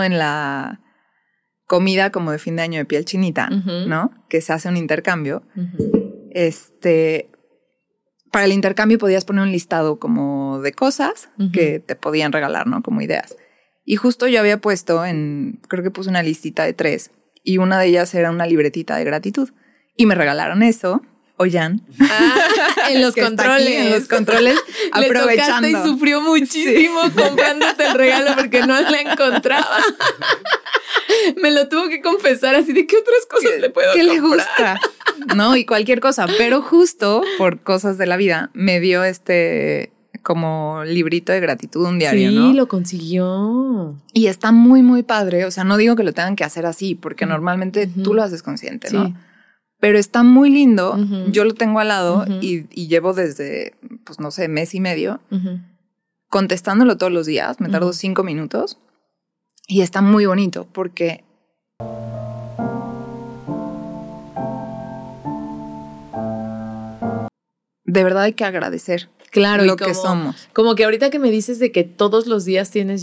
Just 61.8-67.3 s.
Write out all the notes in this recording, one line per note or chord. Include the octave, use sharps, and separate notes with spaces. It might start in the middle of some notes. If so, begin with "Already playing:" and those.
Already playing: A#2 A3
D#5
C3 G3 A#3 F5
D3 F3 A3
C3 F3 A3 G5
D3 A3 A5
A2 A3 G5
A2 G3 A#3 F5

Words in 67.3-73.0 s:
de verdad hay que agradecer claro, lo que somos. Como que ahorita que me dices de que todos los días tienes